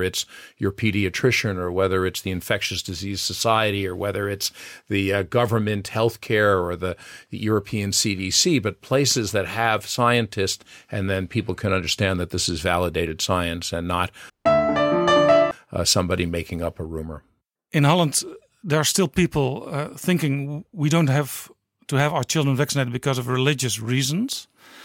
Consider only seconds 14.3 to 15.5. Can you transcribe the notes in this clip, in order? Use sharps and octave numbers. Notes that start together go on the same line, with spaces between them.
D2 E5
D3
D5
F3
D5
D3
E5